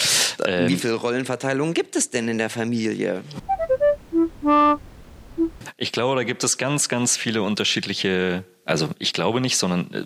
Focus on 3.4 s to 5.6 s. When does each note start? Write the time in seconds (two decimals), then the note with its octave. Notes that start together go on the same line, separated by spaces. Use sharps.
3.49 G5
3.59 E5
3.69 C5
3.80 D5
4.12 E4
4.43 D4
5.37 E4